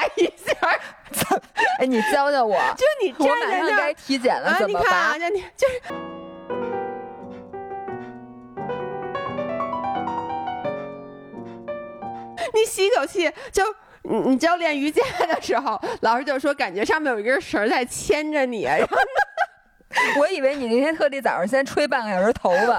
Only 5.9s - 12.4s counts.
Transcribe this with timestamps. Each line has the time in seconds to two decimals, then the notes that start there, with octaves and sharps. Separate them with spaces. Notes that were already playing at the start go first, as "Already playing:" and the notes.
Already playing: F#2 E3 B3 C#5
6.50 A#2 G3 B3 B4
6.62 A#4
6.72 G4
7.19 G2 F#3 B3
7.53 G4
7.70 G4
7.88 B2 A#3 F#4
8.57 F#2 D3 G3 A#3 G4
8.69 B4
8.80 F#4
8.91 G4
9.02 F#4
9.15 C#5
9.26 E2 B2 G3 C#5
9.38 D5
9.49 E5
9.60 C#6
9.72 B5
9.84 G5
9.95 G2 E3 B3 F#5
10.07 A#5
10.18 A#5
10.29 G5
10.47 F#5
10.64 C#3 F#3 A#3 D5
11.33 A#2 F#3 A#3
11.68 D5
12.02 A#2 A#3 G5